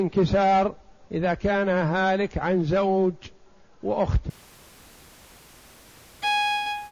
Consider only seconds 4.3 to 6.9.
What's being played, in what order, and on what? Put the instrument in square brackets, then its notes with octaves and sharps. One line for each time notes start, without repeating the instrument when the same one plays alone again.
[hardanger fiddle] G#5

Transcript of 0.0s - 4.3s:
انكسار إذا كان هالك عن زوج وأخت